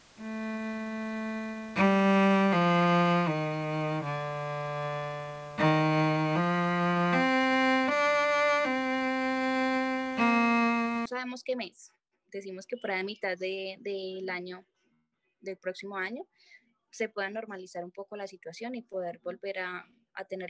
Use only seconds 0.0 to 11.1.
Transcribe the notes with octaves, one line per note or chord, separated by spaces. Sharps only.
A3
G3
F3
D#3
D3
D#3
F3
C4
D4
C4
A#3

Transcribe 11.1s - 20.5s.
sabemos qué mes, decimos que por la mitad del de, año, del próximo año, se pueda normalizar un poco la situación y poder volver a, a tener